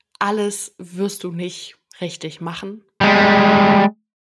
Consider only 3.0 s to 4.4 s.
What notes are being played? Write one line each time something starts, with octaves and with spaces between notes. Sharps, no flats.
G3 G#3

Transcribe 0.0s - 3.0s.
alles wirst du nicht richtig machen.